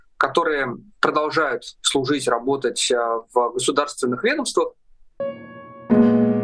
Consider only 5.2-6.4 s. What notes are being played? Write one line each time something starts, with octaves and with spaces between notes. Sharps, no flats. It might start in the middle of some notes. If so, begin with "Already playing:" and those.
Already playing: C#5
A#2 G#3 B3